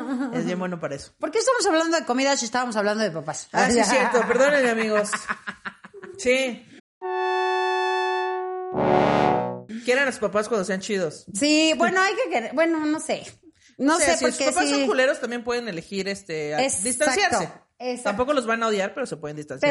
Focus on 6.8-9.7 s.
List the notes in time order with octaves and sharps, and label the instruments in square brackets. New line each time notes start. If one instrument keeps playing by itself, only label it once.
[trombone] F#4 [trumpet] A5
[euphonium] D2 [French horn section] B2 F#3 [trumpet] G#3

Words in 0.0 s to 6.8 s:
Es bien bueno para eso. ¿Por qué estamos hablando de comida si estábamos hablando de papás? Ah, sí, es cierto. Perdónenme, amigos. Sí,